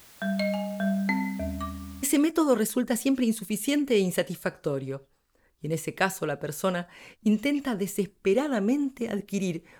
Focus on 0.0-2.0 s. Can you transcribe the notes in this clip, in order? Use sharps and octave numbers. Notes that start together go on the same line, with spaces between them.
G3
D#5
G#5
G3
C4
D#2
D6